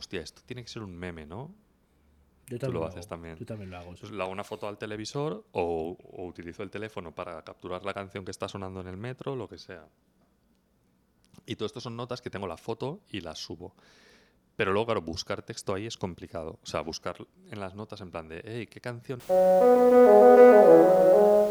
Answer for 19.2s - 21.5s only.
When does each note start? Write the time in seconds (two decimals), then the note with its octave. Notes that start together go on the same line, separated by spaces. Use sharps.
19.29 F#3
19.60 B3
19.76 B3
19.91 B3
20.06 G#3
20.21 B3
20.36 B3
20.52 G#3
20.62 F#3
20.67 E3
20.82 F#3
21.03 F#3
21.13 G#3